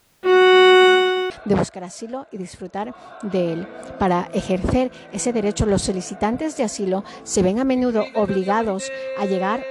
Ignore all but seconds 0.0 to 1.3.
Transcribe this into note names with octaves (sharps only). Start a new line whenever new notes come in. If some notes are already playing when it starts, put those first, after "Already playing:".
F#4 F#5